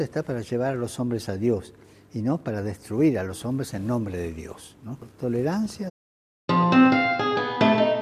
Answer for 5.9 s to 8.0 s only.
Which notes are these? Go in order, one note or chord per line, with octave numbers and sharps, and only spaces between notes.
F3
C4
F5
G#4
B3
A3
D#4